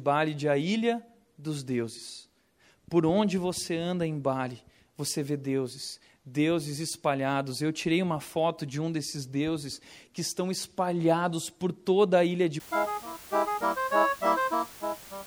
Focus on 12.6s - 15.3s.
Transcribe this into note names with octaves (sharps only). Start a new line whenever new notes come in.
G#3 E4 F5
G#4
A#3 E4
G#3 E4 G4
G#4
G3 A#3 E4 A#4
C5
G#3 E4 C#5
G3 A#3 E4 E5
C5
A#3 E4
G#3 E4
G3